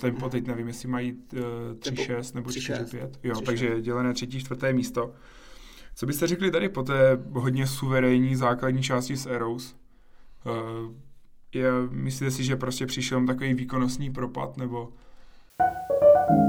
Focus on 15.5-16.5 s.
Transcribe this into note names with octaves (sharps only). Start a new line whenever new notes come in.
F#5
C#5
D5
F#5
D#3 G#3 C#4 F5